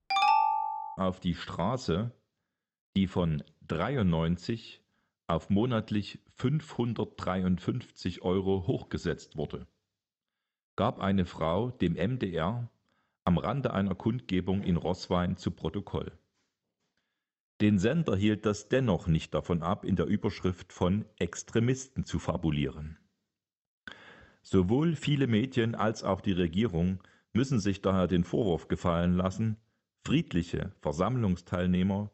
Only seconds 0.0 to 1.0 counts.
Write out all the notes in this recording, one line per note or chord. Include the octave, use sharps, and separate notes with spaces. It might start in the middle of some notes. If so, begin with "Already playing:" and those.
G5
D6
G#5
A5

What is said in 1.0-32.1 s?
auf die Straße, die von 93 auf monatlich 553 Euro hochgesetzt wurde, gab eine Frau dem MDR am Rande einer Kundgebung in Roßwein zu Protokoll. Den Sender hielt das dennoch nicht davon ab, in der Überschrift von Extremisten zu fabulieren. Sowohl viele Medien als auch die Regierung müssen sich daher den Vorwurf gefallen lassen, friedliche Versammlungsteilnehmer